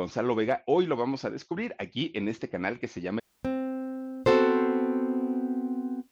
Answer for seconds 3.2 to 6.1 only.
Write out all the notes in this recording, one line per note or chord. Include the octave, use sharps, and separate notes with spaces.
C4
B3 C4 F#4 A4 C5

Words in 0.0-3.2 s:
Gonzalo Vega? Hoy lo vamos a descubrir aquí en este canal que se llama